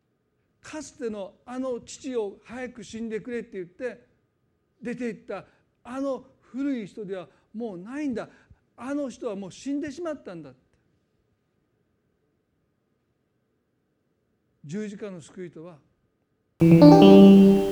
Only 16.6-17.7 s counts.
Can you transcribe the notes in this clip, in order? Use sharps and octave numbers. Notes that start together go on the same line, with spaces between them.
E3
E3
D4
G4
G3